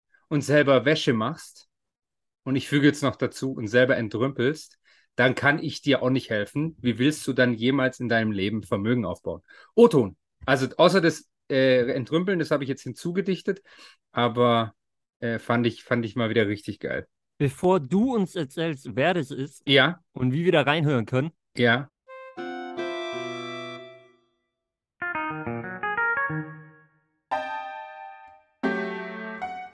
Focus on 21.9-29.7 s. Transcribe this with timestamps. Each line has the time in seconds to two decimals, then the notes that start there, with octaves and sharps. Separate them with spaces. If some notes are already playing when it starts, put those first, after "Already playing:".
22.08 C5
22.37 C4 D4 F4 F#5
22.77 F4 B4 C5 E5 D6
23.13 B2
25.02 F4
25.15 D#4
25.30 D#3
25.47 A#2
25.64 F#3
25.83 G#4
25.97 A#4
26.17 C#5
26.30 D#3
27.31 D#5 G5 A5
28.63 F#3 A3 G4
29.42 F#5